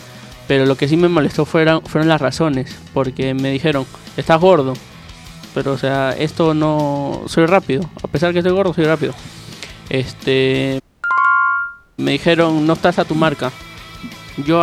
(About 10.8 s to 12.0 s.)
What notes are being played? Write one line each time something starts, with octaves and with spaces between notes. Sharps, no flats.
F6
C6
C#6
F6